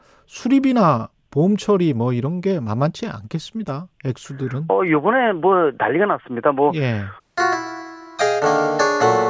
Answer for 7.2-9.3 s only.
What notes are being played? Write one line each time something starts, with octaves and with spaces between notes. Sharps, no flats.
F4 F#4
E4
G#4 D#5 F5 G5 D#6
D3 D#3 A#3
D4 G#4 C#5
A#2 F#3 A3 F#5